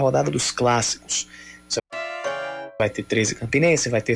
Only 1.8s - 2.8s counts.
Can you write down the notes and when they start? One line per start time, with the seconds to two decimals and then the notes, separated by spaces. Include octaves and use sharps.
1.93 F4 D5 E5 F5
2.24 C#3 E3 C#5 G5 C6 C#6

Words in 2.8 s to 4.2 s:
vai ter 13 Campinense, vai ter